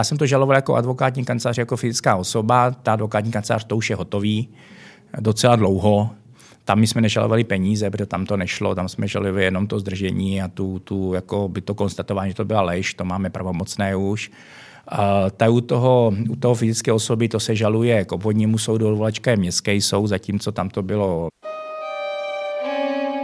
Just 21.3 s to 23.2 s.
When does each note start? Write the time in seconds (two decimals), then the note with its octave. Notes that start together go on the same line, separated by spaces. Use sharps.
21.44 D#5
21.82 D5 G5
22.60 C4 C#4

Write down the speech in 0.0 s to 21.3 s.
jsem to žaloval jako advokátní kancelář, jako fyzická osoba. Ta advokátní kancelář to už je hotový docela dlouho tam my jsme nežalovali peníze, protože tam to nešlo, tam jsme žalovali jenom to zdržení a tu, tu jako by to konstatování, že to byla lež, to máme pravomocné už. Uh, u toho, u toho fyzické osoby to se žaluje k obvodnímu soudu, odvolačka je městský soud, zatímco tam to bylo